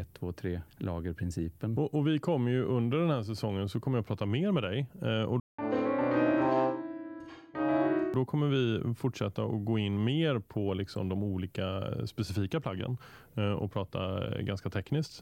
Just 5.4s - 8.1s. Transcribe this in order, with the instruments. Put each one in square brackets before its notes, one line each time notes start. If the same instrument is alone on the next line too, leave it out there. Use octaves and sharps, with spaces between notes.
[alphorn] A2 [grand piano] D4
[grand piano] C4
C#4
[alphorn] B2 [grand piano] D4
[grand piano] D#4
E4
[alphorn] C3 [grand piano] E4
[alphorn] C#3 [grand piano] D#4
[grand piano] E4
F#4